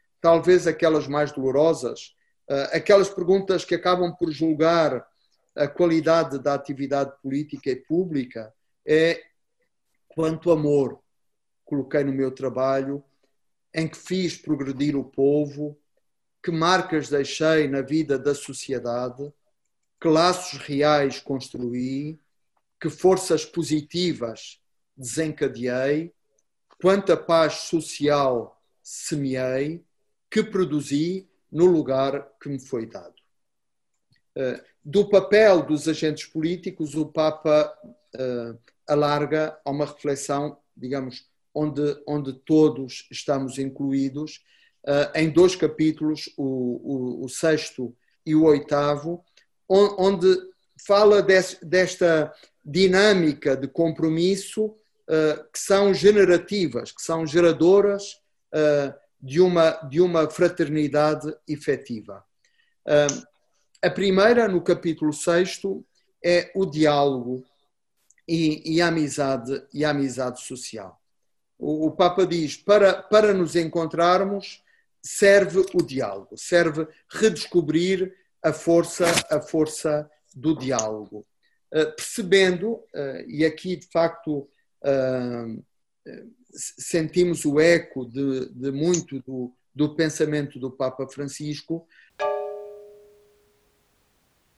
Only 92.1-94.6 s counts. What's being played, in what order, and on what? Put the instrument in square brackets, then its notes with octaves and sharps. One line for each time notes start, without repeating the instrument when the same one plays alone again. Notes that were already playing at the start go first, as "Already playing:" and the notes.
[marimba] G#4 D5 D#5 F#5 A5 D6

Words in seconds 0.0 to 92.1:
talvez aquelas mais dolorosas, uh, aquelas perguntas que acabam por julgar a qualidade da atividade política e pública, é quanto amor coloquei no meu trabalho, em que fiz progredir o povo, que marcas deixei na vida da sociedade, que laços reais construí, que forças positivas desencadeei, quanta paz social semeei, que produzi no lugar que me foi dado. Eh, do papel dos agentes políticos, o Papa uh, alarga a uma reflexão, digamos, onde, onde todos estamos incluídos, uh, em dois capítulos, o, o, o, sexto e o oitavo, onde fala desta dinâmica de compromisso que são generativas, que são geradoras de, uma, de uma fraternidade efetiva. A primeira, no capítulo 6, é o diálogo e, e, a amizade, e a amizade social. O, o Papa diz: para, para nos encontrarmos, serve o diálogo, serve redescobrir a força, a força do diálogo. Uh, percebendo, uh, e aqui de facto uh, sentimos o eco de, de muito do, do, pensamento do Papa Francisco,